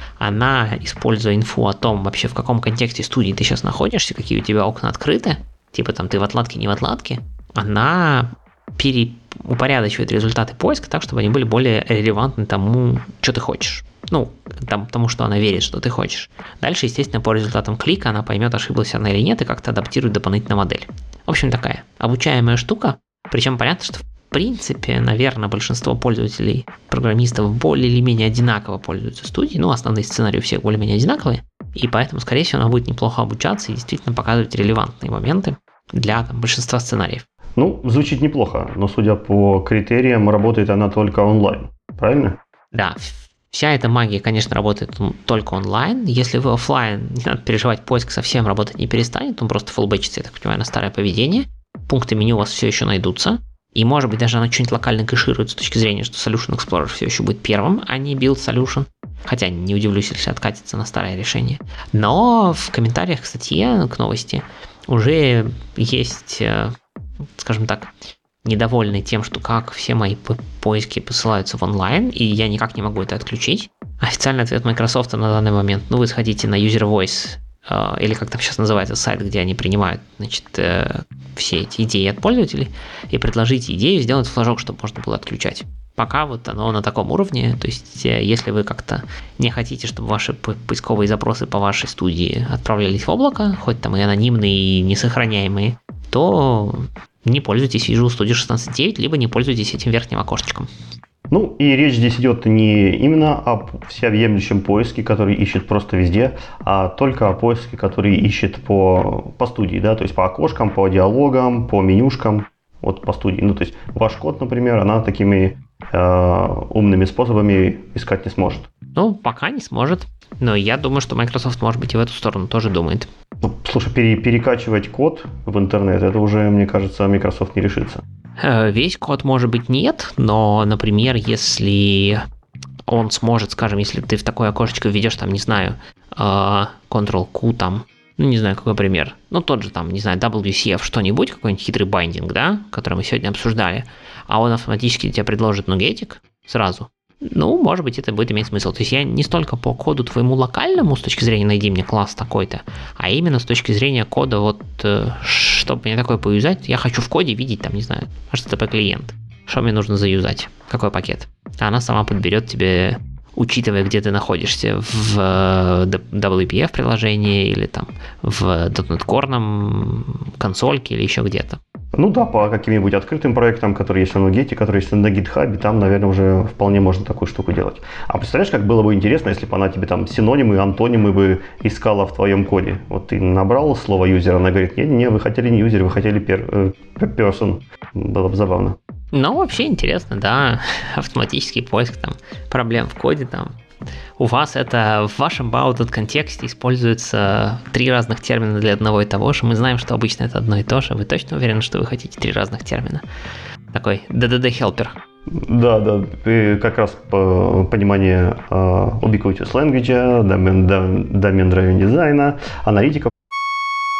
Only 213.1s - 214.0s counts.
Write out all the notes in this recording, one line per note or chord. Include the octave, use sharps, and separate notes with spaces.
C#6